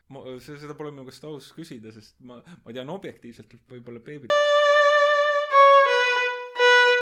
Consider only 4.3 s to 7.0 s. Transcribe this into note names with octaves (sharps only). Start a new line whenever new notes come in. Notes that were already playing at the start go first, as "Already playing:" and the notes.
Already playing: D5
C#5
B4
B4